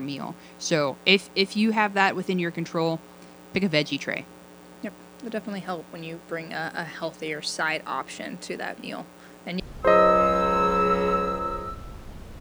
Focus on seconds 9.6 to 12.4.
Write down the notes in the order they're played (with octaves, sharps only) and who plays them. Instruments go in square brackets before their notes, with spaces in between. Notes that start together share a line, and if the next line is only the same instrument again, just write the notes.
[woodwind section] C#2 F#3 E6 [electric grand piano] C5 D#5